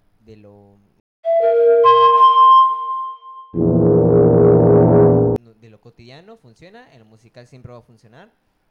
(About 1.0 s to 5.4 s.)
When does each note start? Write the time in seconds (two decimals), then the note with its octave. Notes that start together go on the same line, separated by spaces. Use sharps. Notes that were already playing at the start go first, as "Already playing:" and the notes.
1.24 E5
1.41 A#4
1.84 C6
2.16 C6
3.56 A#1 E2 A#2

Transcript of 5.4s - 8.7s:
de lo cotidiano funciona, en lo musical siempre va a funcionar.